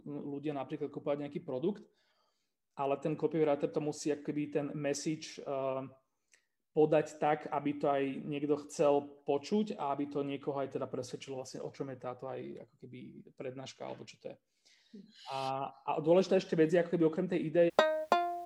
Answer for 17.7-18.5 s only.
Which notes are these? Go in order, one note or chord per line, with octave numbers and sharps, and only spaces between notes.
D#4
F4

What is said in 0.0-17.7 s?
ľudia napríklad kúpať nejaký produkt, ale ten copywriter to musí akoby ten message uh, podať tak, aby to aj niekto chcel počuť a aby to niekoho aj teda presvedčilo vlastne, o čom je táto aj ako keby prednáška alebo čo to je. A, a dôležitá ešte vec, ako keby okrem tej idei